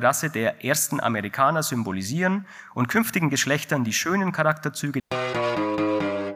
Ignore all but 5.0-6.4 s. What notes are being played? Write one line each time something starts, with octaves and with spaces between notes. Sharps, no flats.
B2
A#2
G#2
G#2
G2